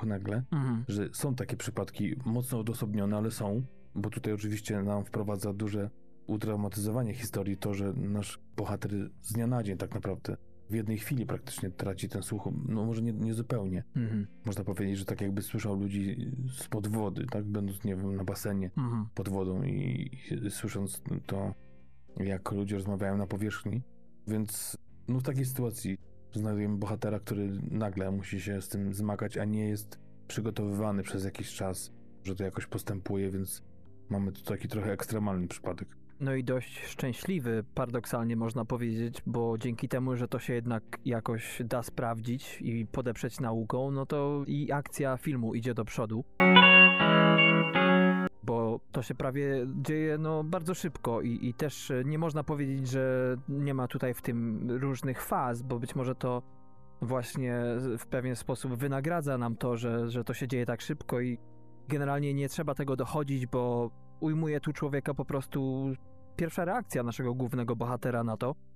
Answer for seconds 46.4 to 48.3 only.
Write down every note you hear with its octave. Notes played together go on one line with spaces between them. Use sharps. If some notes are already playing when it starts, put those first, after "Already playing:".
Already playing: F#3 C#4
B4
C#5
E3 G#3 C#4
C#5
F#3 C#4 G#4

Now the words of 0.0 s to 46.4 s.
nagle, mhm. że są takie przypadki mocno odosobnione, ale są, bo tutaj oczywiście nam wprowadza duże utraumatyzowanie historii to, że nasz bohater z dnia na dzień tak naprawdę w jednej chwili praktycznie traci ten słuch, no może nie, nie zupełnie. Mhm. Można powiedzieć, że tak jakby słyszał ludzi spod wody, tak, będąc, nie wiem, na basenie mhm. pod wodą i, i słysząc to, jak ludzie rozmawiają na powierzchni. Więc no w takiej sytuacji znajdujemy bohatera, który nagle musi się z tym zmagać, a nie jest przygotowywany przez jakiś czas, że to jakoś postępuje, więc mamy tu taki trochę ekstremalny przypadek. no i dość szczęśliwy, paradoksalnie można powiedzieć, bo dzięki temu, że to się jednak jakoś da sprawdzić i podeprzeć nauką, no to i akcja filmu idzie do przodu